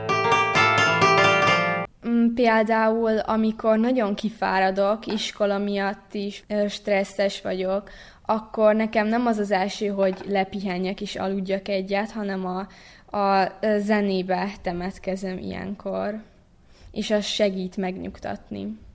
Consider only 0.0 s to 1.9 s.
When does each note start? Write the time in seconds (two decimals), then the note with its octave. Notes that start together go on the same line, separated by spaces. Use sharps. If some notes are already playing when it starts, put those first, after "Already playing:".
Already playing: A2 E3
0.09 G4
0.24 A#3
0.32 G4
0.53 A2 F4 A4
0.78 F4
0.86 E3
1.01 G4
1.17 G3 F4
1.24 G4
1.42 G4
1.47 F3 F4